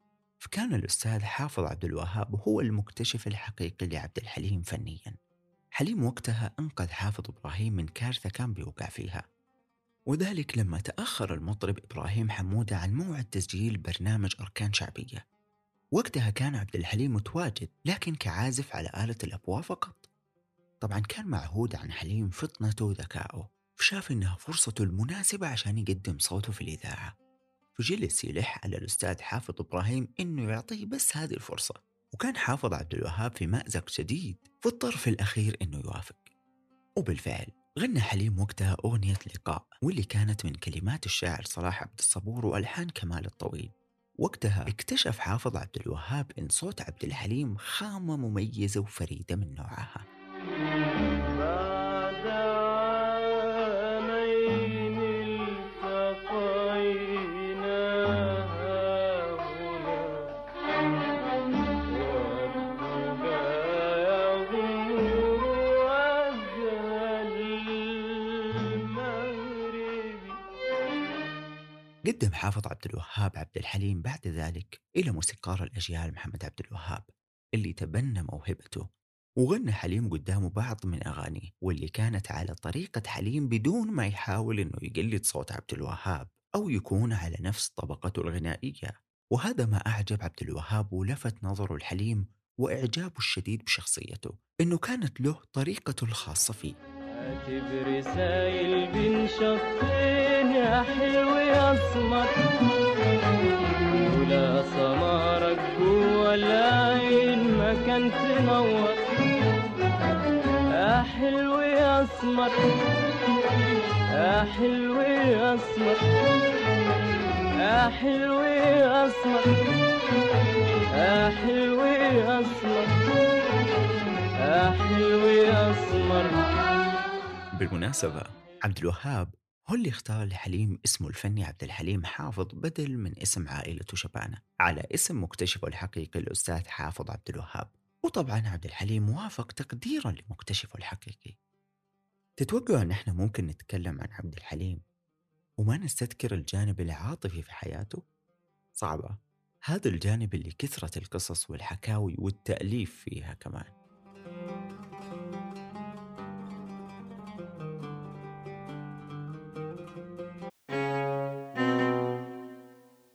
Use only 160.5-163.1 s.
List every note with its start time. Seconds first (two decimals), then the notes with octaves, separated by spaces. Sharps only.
160.70 C#3 C#4
161.55 B2 C4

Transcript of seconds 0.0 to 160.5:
فكان الأستاذ حافظ عبد الوهاب هو المكتشف الحقيقي لعبد الحليم فنيا. حليم وقتها أنقذ حافظ إبراهيم من كارثة كان بيوقع فيها. وذلك لما تأخر المطرب إبراهيم حمودة عن موعد تسجيل برنامج أركان شعبية. وقتها كان عبد الحليم متواجد لكن كعازف على آلة الأبواء فقط. طبعا كان معهود عن حليم فطنته وذكائه فشاف إنها فرصته المناسبة عشان يقدم صوته في الإذاعة. فجلس يلح على الأستاذ حافظ إبراهيم إنه يعطيه بس هذه الفرصة. وكان حافظ عبد الوهاب في مأزق شديد واضطر في الأخير إنه يوافق. وبالفعل غنى حليم وقتها أغنية لقاء واللي كانت من كلمات الشاعر صلاح عبد الصبور وألحان كمال الطويل. وقتها اكتشف حافظ عبد الوهاب إن صوت عبد الحليم خامة مميزة وفريدة من نوعها. قدم حافظ عبد الوهاب عبد الحليم بعد ذلك إلى موسيقار الأجيال محمد عبد الوهاب اللي تبنى موهبته وغنى حليم قدامه بعض من أغانيه واللي كانت على طريقة حليم بدون ما يحاول إنه يقلد صوت عبد الوهاب أو يكون على نفس طبقته الغنائية. وهذا ما أعجب عبد الوهاب ولفت نظره الحليم وإعجابه الشديد بشخصيته إنه كانت له طريقته الخاصة فيه. كاتب رسايل بين شطين يا حلو يا أسمر. ولا سمارك جوا العين ما كان تنور يا حلو يا أسمر يا حلو يا أسمر يا حلو يا أسمر يا حلو يا أسمر يا حلو يا أسمر. بالمناسبة. عبد الوهاب هو اللي اختار لحليم اسمه الفني عبد الحليم حافظ بدل من اسم عائلته شبانة. على اسم مكتشفه الحقيقي الأستاذ حافظ عبد الوهاب. وطبعا عبد الحليم وافق تقديرا لمكتشفه الحقيقي. تتوقع أن إحنا ممكن نتكلم عن عبد الحليم وما نستذكر الجانب العاطفي في حياته؟ صعبة. هذا الجانب اللي كثرة القصص والحكاوي والتأليف فيها كمان.